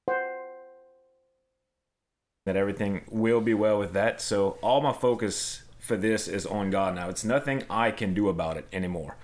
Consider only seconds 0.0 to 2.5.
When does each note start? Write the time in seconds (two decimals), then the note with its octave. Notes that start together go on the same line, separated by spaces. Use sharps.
0.08 C5 F#5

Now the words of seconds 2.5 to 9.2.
that everything will be well with that. So all my focus focus for this is on God now. It's nothing I can do about it anymore.